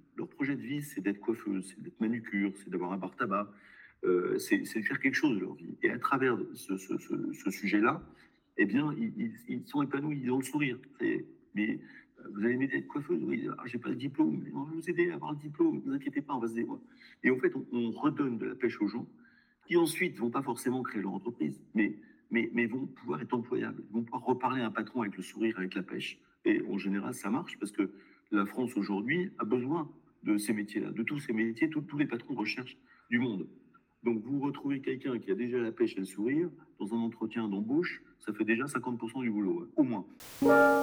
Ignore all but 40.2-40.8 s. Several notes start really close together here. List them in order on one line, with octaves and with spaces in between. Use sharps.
C#4 A#4 D5